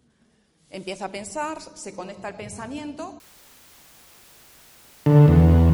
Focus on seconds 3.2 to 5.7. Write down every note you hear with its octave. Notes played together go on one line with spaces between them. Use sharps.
D3
E2